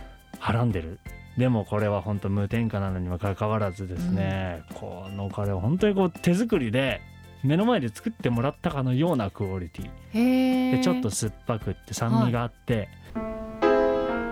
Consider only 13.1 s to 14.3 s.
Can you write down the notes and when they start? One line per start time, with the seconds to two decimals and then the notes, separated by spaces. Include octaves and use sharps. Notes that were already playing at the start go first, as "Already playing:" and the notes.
13.15 A3
13.62 C4 E4 G#4 C5
14.08 A#3